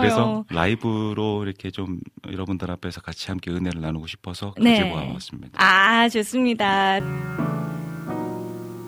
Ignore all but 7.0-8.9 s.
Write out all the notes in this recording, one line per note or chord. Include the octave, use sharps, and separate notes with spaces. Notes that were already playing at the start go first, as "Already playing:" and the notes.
Already playing: E2 C#3 F#3
C#3 E3 A3 D4
A#2 F#3 B3 D#4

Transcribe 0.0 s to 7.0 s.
그래서 라이브로 이렇게 좀 여러분들 앞에서 같이 함께 은혜를 나누고 싶어서 네. 가지고 와봤습니다. 아, 좋습니다.